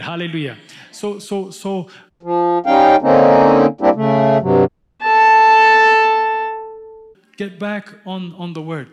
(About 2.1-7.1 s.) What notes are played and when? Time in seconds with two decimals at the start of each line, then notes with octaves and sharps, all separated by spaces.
2.23 F3
2.66 G3 C#4 D#4 F5 G5
3.02 D3 A#3 C4 C#4 D#4
3.81 G3 A#3 C4 D4 E4 G4
3.95 C#3 A3
4.41 G2 C3 F#3
5.03 A4 A5